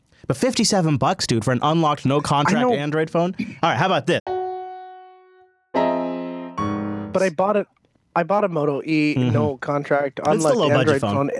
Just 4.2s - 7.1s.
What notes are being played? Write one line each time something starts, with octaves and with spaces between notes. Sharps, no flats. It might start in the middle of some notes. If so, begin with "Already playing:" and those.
F#4
F3 C4 G#4 D#5 E5 A#5
F1 G#2 C#6